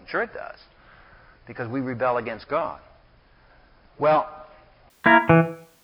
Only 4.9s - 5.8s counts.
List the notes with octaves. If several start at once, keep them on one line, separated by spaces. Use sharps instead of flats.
A#3 E4 A#4
E3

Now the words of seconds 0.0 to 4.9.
Sure it does. Because we rebel against God. Well,